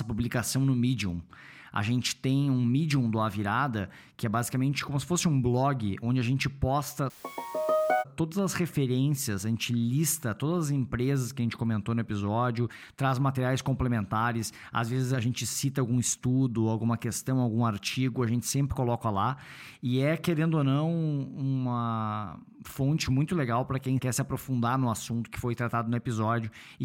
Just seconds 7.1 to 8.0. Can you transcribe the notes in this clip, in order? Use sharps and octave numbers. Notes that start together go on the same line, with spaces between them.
C#6
A#5
D#5
D#5
F#5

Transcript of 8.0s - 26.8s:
todas as referências, a gente lista todas as empresas que a gente comentou no episódio, traz materiais complementares, às vezes a gente cita algum estudo, alguma questão, algum artigo, a gente sempre coloca lá. E é, querendo ou não, uma fonte muito legal para quem quer se aprofundar no assunto que foi tratado no episódio e